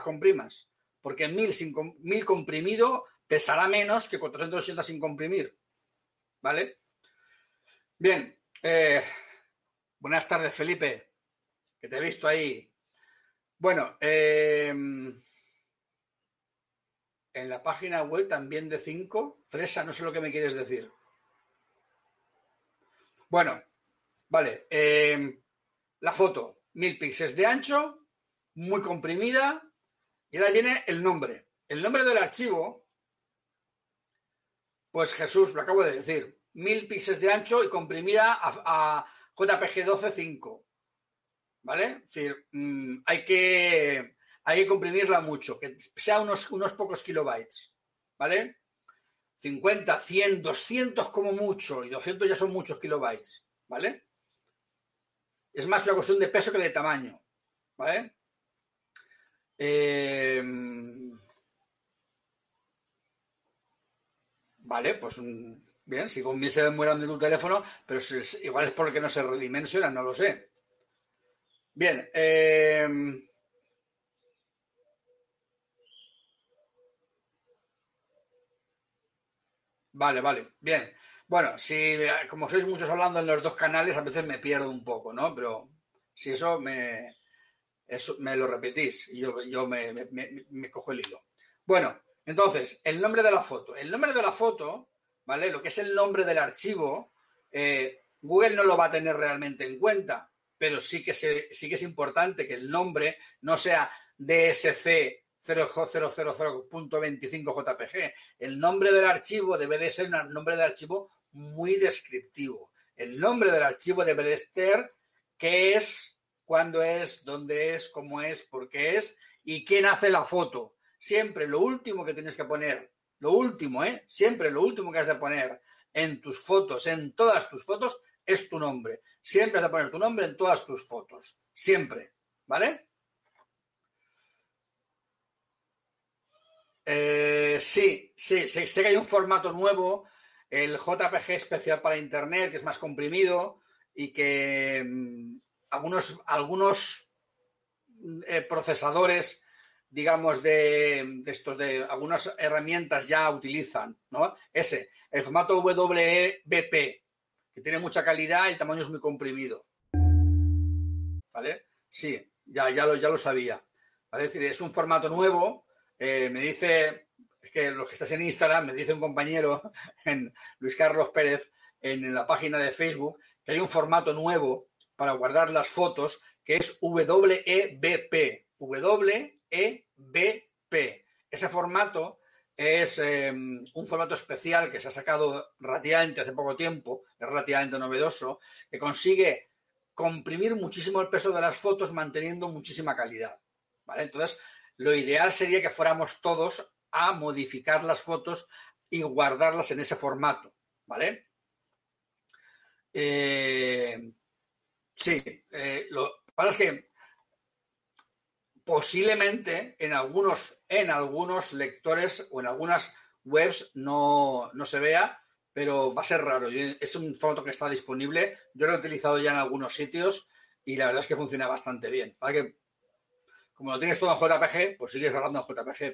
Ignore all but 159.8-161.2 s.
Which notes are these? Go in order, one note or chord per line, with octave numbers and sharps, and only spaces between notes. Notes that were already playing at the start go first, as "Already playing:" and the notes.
E2